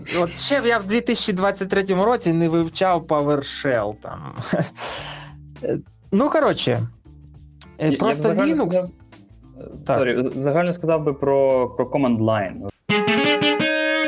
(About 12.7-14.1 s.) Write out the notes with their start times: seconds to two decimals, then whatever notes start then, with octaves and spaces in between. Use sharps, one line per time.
12.90 G#3 G#4
13.08 A3
13.18 C#4
13.25 D4
13.42 D4
13.60 D#4 C#5